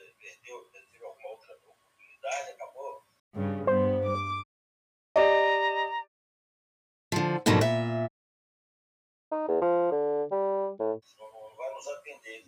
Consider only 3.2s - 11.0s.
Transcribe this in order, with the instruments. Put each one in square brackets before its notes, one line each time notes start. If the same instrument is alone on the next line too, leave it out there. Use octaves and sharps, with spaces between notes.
[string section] G2 C#3
[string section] G2 B3 [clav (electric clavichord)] C5
[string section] D6
[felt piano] G4 D5 D#5 [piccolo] A#5
[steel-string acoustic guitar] D3 F3
G#2 B2 D3 F3 F#3 A#3
A#2 E5
[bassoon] D#4
E2
F3
D3
G3
A2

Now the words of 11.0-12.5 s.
não, vai nos atender.